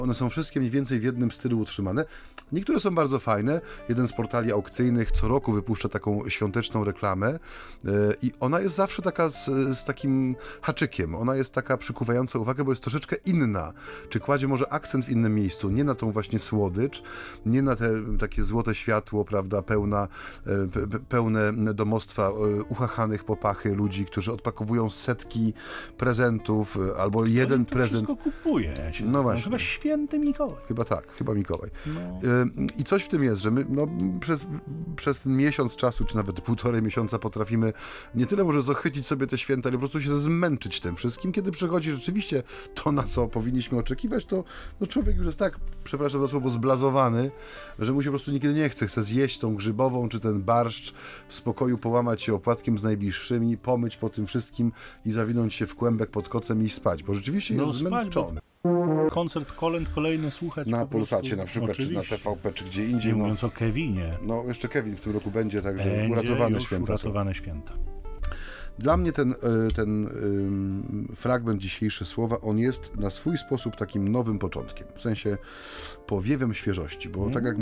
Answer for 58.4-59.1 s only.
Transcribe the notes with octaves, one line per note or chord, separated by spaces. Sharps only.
F3
D#3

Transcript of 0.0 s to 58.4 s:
One są wszystkie mniej więcej w jednym stylu utrzymane. Niektóre są bardzo fajne. Jeden z portali aukcyjnych co roku wypuszcza taką świąteczną reklamę e, i ona jest zawsze taka z, z takim haczykiem. Ona jest taka przykuwająca uwagę, bo jest troszeczkę inna. Czy kładzie może akcent w innym miejscu, nie na tą właśnie słodycz, nie na te takie złote światło, prawda, pełna, e, pełne domostwa e, uchachanych popachy ludzi, którzy odpakowują setki prezentów albo jeden to prezent. wszystko kupuje. Ja się no właśnie. Chyba święty Mikołaj. Chyba tak, chyba Mikołaj. No. I coś w tym jest, że my no, przez przez ten miesiąc czasu, czy nawet półtorej miesiąca potrafimy nie tyle może zachycić sobie te święta, ale po prostu się zmęczyć tym wszystkim. Kiedy przychodzi rzeczywiście to, na co powinniśmy oczekiwać, to no człowiek już jest tak, przepraszam za słowo, zblazowany, że mu się po prostu nigdy nie chce. Chce zjeść tą grzybową, czy ten barszcz, w spokoju połamać się opłatkiem z najbliższymi, pomyć po tym wszystkim i zawinąć się w kłębek pod kocem i spać, bo rzeczywiście no, jest spać, zmęczony.